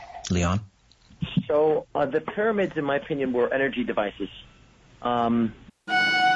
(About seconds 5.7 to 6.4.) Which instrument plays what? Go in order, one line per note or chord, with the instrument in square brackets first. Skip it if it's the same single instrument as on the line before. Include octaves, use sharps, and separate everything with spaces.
[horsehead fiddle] F#5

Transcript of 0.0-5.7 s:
Leon? So uh, the pyramids, in my opinion, were energy devices, um,